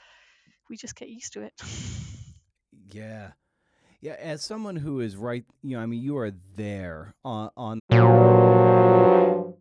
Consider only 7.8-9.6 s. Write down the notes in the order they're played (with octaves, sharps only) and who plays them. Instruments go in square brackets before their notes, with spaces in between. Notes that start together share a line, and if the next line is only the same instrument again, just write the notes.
[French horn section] G2 F3 [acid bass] A#2 [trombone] F#3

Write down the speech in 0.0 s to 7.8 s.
we just get used to it. yeah. Yeah, as someone who is right, you know, I mean, you are there on on